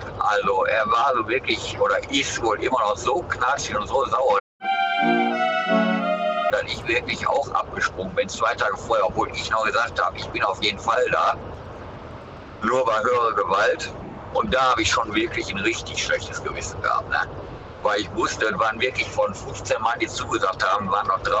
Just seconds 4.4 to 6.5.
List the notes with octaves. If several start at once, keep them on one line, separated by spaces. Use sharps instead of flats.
F5 G5
F3 A#3 D4
E5 F#5
F#3 A3 C#4
D#5 F5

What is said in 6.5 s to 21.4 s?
dass ich wirklich auch abgesprungen bin, zwei Tage vorher, obwohl ich noch gesagt habe, ich bin auf jeden Fall da. Nur bei höherer Gewalt. Und da habe ich schon wirklich ein richtig schlechtes Gewissen gehabt. Ne? Weil ich wusste, es waren wirklich von 15 Mann, die zugesagt haben, waren noch drei